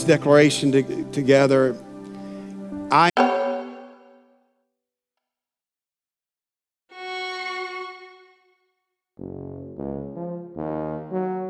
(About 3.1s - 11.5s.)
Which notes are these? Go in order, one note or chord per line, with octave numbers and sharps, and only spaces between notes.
B3 G4 C#5
F#4 C#6
F#1
C#2
F3
D#2
F#3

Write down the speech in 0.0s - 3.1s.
declaration to, together. I